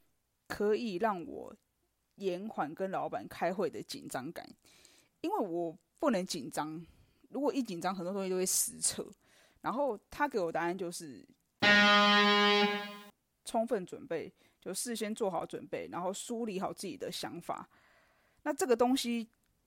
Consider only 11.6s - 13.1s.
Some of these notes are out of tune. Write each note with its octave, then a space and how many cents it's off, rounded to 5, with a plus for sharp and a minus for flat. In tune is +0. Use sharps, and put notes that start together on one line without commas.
G#3 -20